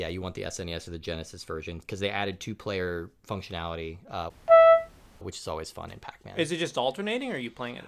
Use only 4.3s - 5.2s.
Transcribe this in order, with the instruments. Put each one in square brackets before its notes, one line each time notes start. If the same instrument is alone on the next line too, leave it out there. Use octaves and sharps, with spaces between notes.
[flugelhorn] E5